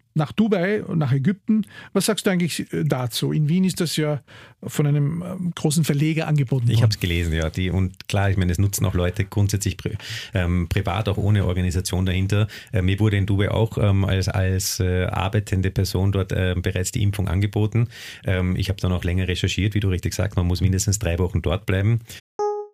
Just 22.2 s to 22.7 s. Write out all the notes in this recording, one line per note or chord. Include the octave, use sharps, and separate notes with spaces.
G#4